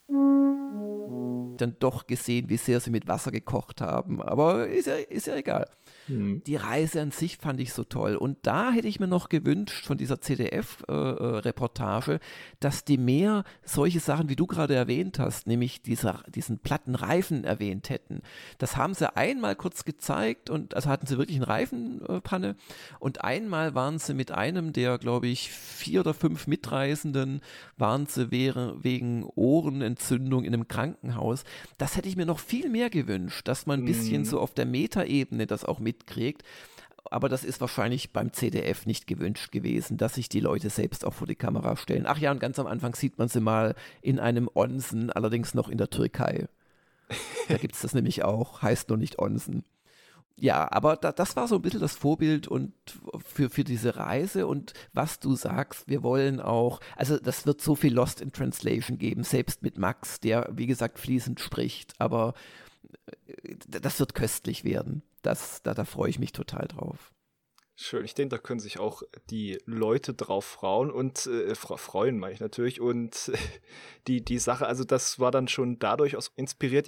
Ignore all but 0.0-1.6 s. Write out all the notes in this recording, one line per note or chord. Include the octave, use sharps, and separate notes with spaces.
C#4
G#3
B2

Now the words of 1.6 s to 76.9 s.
dann doch gesehen, wie sehr sie mit Wasser gekocht haben. Aber ist ja, ist ja egal. Mhm. Die Reise an sich fand ich so toll. Und da hätte ich mir noch gewünscht von dieser CDF-Reportage, äh, äh dass die mehr solche Sachen, wie du gerade erwähnt hast, nämlich dieser, diesen platten Reifen erwähnt hätten. Das haben sie einmal kurz gezeigt und also hatten sie wirklich eine Reifenpanne und einmal waren sie mit einem der, glaube ich, vier oder fünf Mitreisenden, waren sie wegen Ohrenentzündung in einem Krankenhaus. Das hätte ich mir noch viel mehr gewünscht, dass man ein bisschen mhm. so auf der Metaebene das auch mit mitkriegt. Aber das ist wahrscheinlich beim CDF nicht gewünscht gewesen, dass sich die Leute selbst auch vor die Kamera stellen. Ach ja, und ganz am Anfang sieht man sie mal in einem Onsen, allerdings noch in der Türkei. Da gibt es das nämlich auch, heißt nur nicht Onsen ja, aber da, das war so ein bisschen das Vorbild und für, für diese Reise und was du sagst, wir wollen auch, also das wird so viel Lost in Translation geben, selbst mit Max, der wie gesagt fließend spricht, aber äh, das wird köstlich werden das, da, da freue ich mich total drauf. Schön, ich denke, da können sich auch die Leute drauf frauen und äh, freuen, meine ich natürlich. Und die, die Sache, also das war dann schon dadurch aus inspiriert.